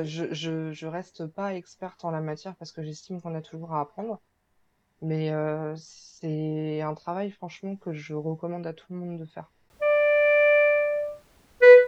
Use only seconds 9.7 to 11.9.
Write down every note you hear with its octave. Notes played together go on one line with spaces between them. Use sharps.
D5
B4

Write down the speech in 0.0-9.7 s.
je, je, je reste pas experte en la matière parce que j'estime qu'on a toujours à apprendre. Mais euh, c'est un travail, franchement, que je recommande à tout le monde de faire.